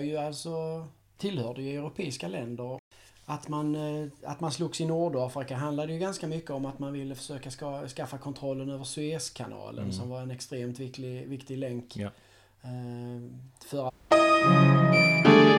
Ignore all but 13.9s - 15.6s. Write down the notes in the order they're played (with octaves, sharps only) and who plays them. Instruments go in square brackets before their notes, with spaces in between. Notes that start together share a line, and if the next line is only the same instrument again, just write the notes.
[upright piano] E4 D#5 [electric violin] D#6
[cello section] C#3 F3 F#3
[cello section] E3 [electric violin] D7
[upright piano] D3 G3 A3 [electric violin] G#4 D5